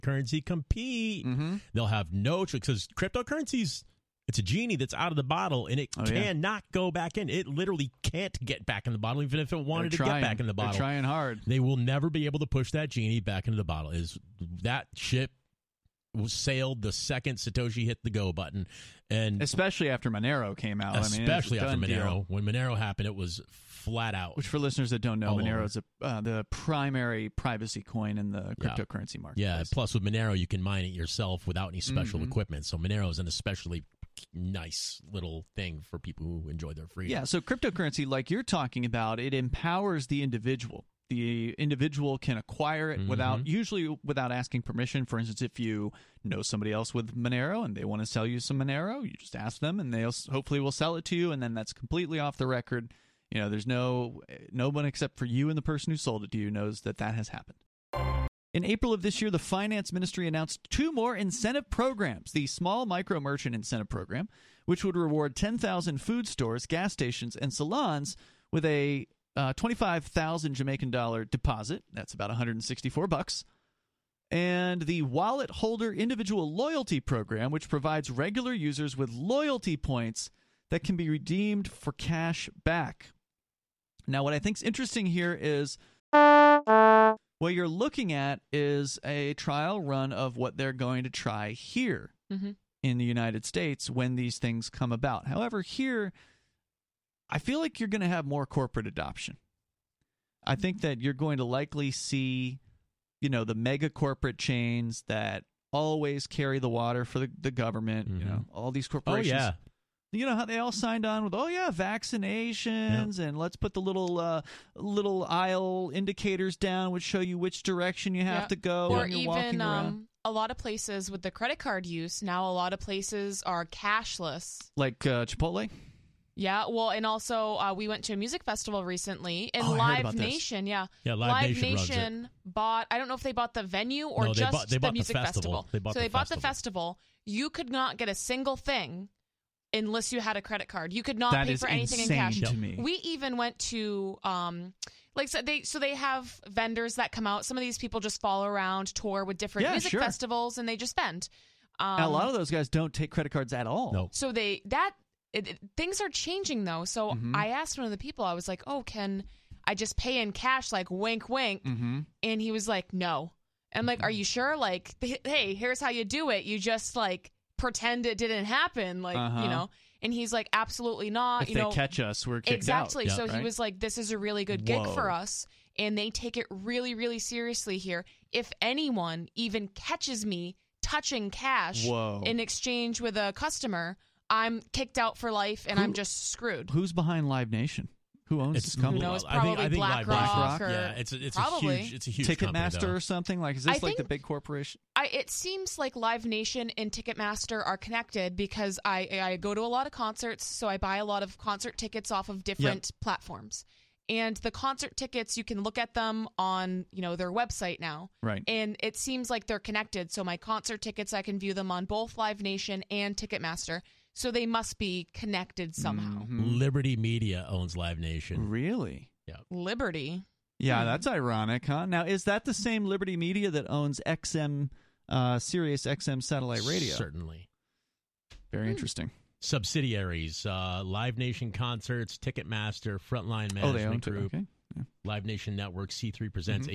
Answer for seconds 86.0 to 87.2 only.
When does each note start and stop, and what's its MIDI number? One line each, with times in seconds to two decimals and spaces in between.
86.14 86.56 62
86.68 87.09 57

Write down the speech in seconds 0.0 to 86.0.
currency compete. Mm-hmm. They'll have no choice because cryptocurrency's it's a genie that's out of the bottle and it Oh, yeah. cannot go back in. It literally can't get back in the bottle, even if it wanted They're to trying. get back in the They're bottle. trying hard. They will never be able to push that genie back into the bottle. Is that ship was sailed the second Satoshi hit the go button, and Especially after Monero came out. I mean, especially after Monero. deal. When Monero happened, it was flat out. Which, for listeners that don't know, Monero over. is a, uh, the primary privacy coin in the Yeah. cryptocurrency market. Yeah. Plus, with Monero, you can mine it yourself without any special Mm-hmm. equipment. So Monero is an especially nice little thing for people who enjoy their freedom. Yeah, so cryptocurrency, like you're talking about, it empowers the individual. The individual can acquire it without, mm-hmm. usually without asking permission. For instance, if you know somebody else with Monero and they want to sell you some Monero, you just ask them, and they'll hopefully will sell it to you, and then that's completely off the record. You know, there's no no one except for you and the person who sold it to you knows that that has happened. In April of this year, the Finance Ministry announced two more incentive programs the Small Micro Merchant Incentive Program, which would reward 10,000 food stores, gas stations, and salons with a uh, 25,000 Jamaican dollar deposit. That's about 164 bucks. And the Wallet Holder Individual Loyalty Program, which provides regular users with loyalty points that can be redeemed for cash back. Now, what I think is interesting here is